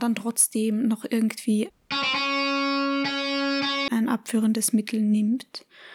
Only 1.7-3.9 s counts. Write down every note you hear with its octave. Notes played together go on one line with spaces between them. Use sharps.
C#4
C4
C#4
C#4
C#4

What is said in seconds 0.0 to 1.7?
dann trotzdem noch irgendwie